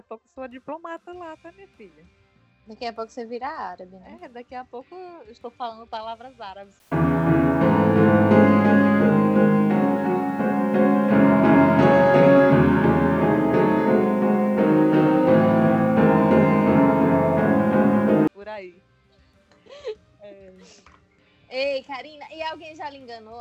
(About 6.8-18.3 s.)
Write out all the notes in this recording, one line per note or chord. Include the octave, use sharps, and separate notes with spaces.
E2 C#3 E3
E2 C#3 E3
G#2 E3 A3 C4
G#2 E3 A3 C4
G#3 C#4 G#4
G#3 C#4 G#4
D#3 G#3 C4
D#3 G#3 C4
F#3 C#4 F#4
F#3 C#4 F#4
G#3 C#4 F#4 C5
G#3 C#4 F#4 C5
F#2 C#3 E3 G#3 C#4
F#2 C#3 E3 G#3 C#4
C#3 F#3 C#4 G#4 C#5
C#3 F#3 C#4 G#4 C#5
E2 C#3 G#3 C#4
E2 C#3 G#3 C#4
C3 F#3 A3 D#4 G#4
C3 F#3 A3 D#4 G#4
G#3 C4 F#4
G#3 C4 F#4
D#3 F#3 C4 D#4
D#3 F#3 C4 D#4
A2 E3 C4
A2 E3 C4
F#2 D#3 G#3 C4
F#2 D#3 G#3 C4
F#2 C#3 E3 A3 C4
F#2 C#3 E3 A3 C4
A2 G#3 C#4 F#4 C5
A2 G#3 C#4 F#4 C5
D#3 A3 C4 D#4